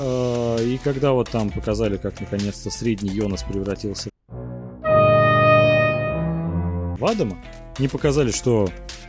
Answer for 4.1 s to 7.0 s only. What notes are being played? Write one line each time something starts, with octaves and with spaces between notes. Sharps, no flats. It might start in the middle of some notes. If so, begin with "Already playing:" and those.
B1
D2 G2 A#2 D#5
C#2 E3
F2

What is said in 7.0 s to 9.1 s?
в Адама, не показали, что